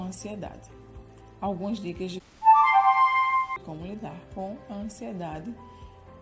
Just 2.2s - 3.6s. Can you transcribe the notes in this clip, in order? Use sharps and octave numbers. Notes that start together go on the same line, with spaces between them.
A5
D6
C6
G5
C6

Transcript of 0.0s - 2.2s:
a ansiedade. Algumas dicas de